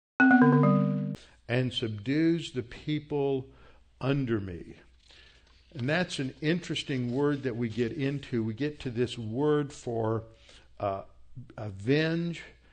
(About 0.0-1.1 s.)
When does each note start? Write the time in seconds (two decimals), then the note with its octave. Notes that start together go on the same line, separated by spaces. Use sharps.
0.20 C4
0.31 B3
0.42 D3
0.52 D3
0.63 G3